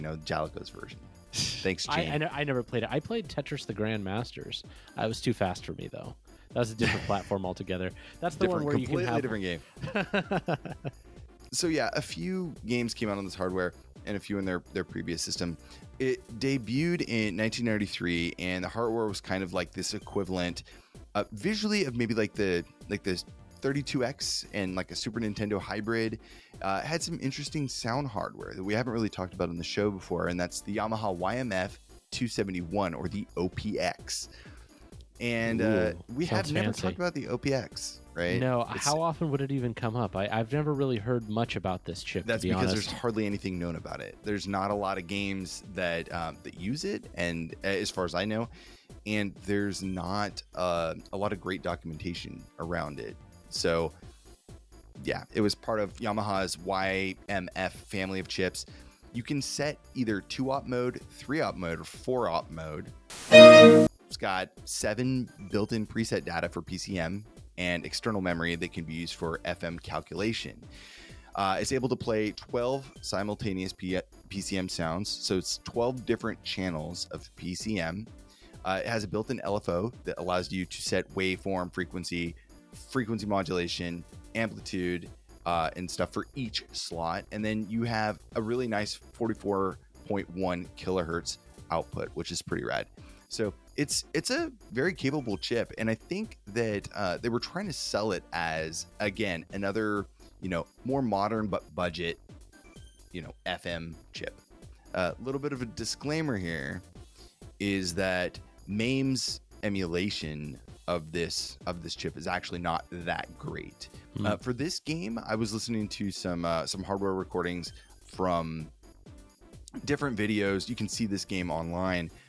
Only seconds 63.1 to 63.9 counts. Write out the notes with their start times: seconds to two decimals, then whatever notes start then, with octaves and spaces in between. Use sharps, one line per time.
63.31 A#2 F3 A#3 D#4 D#5